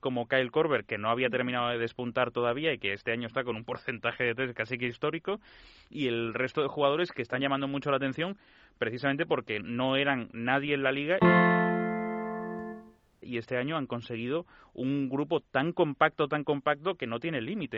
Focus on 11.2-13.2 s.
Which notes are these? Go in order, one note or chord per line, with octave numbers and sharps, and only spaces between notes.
F3 A3 F4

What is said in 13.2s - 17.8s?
y este año han conseguido un grupo tan compacto, tan compacto que no tiene límite